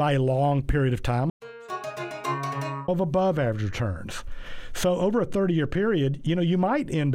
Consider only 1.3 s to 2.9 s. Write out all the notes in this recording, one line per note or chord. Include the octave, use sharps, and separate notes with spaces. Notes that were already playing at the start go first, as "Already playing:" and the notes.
A#3
G#3 F#4
D#4
G#3 F4
D#4
C#3 F4
F#4
C#3
D#4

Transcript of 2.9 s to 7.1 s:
of above average returns. So over a 30 year period, you know, you might end